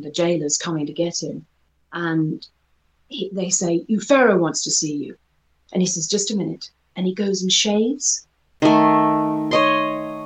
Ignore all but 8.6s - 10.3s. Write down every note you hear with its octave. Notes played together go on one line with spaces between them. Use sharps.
D#3 A3
C#5 D#5 C6